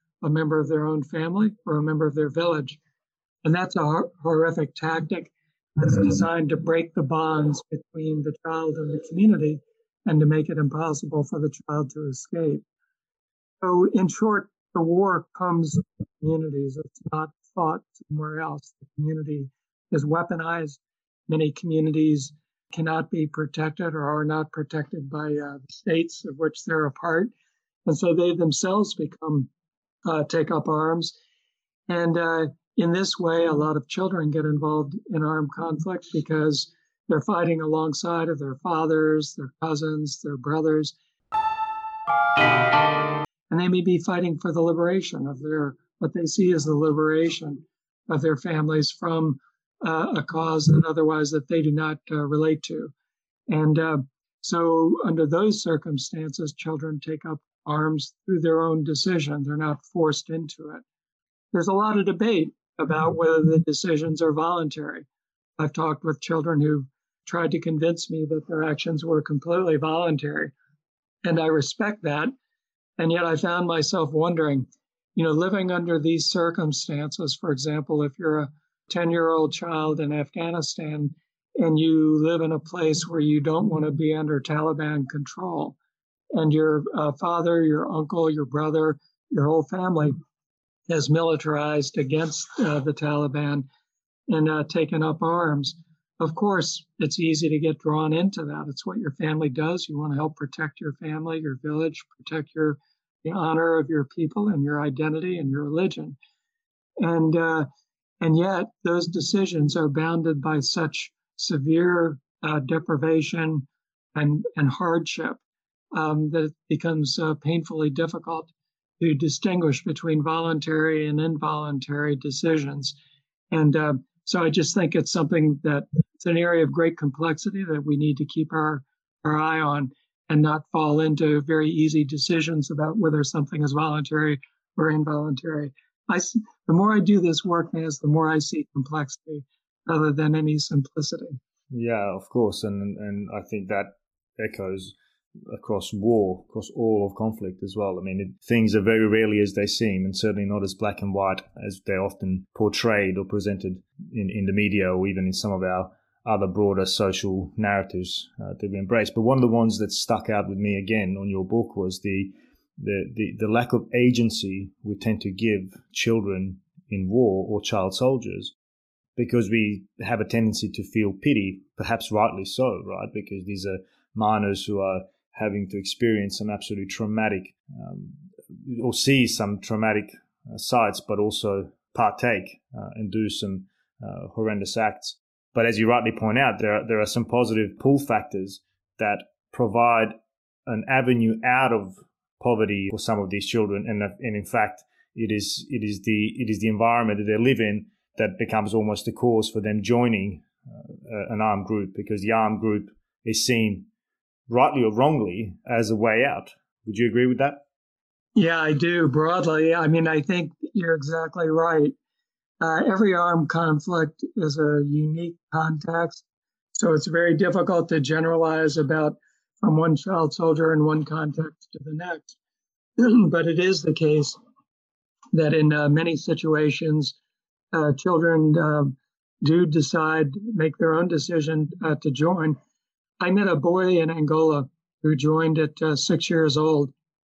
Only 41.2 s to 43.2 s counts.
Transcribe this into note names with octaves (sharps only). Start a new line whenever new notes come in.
A5 E6
F5 G#5 D6
B2 D3 D#4 G4 D#5 B6 D#7
D3 D#3 A3 A5 D6